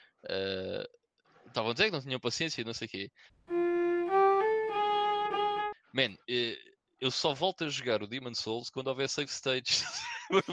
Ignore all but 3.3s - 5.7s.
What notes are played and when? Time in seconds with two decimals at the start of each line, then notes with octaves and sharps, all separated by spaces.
3.50 F4
4.10 G4
4.40 A4
4.71 G#4
5.32 G#4